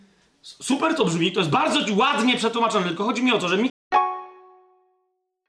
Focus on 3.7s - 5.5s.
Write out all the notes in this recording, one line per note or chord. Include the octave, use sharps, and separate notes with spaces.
F#4 G#5 C#6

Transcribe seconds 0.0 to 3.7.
Super to brzmi, to jest bardzo ładnie przetłumaczone, tylko chodzi mi o to, że mi